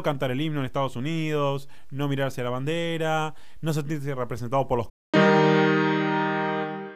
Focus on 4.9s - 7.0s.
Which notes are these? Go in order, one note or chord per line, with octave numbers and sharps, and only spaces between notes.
D#3 G3 D#4